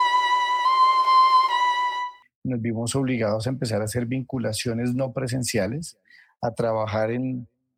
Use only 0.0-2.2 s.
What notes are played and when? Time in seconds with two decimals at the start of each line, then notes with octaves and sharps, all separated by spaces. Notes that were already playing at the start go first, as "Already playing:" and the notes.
Already playing: B5
0.65 C6
1.07 C6
1.51 B5